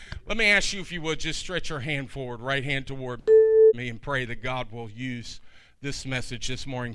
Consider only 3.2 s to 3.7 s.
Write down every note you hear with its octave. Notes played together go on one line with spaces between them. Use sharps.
A4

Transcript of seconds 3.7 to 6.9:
me, and pray that God will use this message this morning.